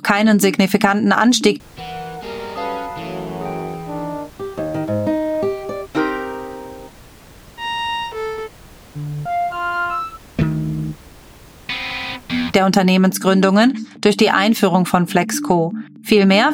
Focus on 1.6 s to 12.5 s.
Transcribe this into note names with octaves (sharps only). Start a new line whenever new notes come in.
E3 A#4 F#5
B2 G3 A#3 G#4 A#4
F#3 C#4 A4 B4 F5 A5 D#6
F#2 E3 F#3 A3
G#4 G5
D#3 D4
G4
D#2
D#3
G#2
D#4
G4
D5
C4 D#4 G4 A#4
A#5
A4
D3
F5
F4 F6
E6
D2 D#3 G3 A3
B3 C4
F2 B3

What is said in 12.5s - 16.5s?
der Unternehmensgründungen durch die Einführung von Flexco. Vielmehr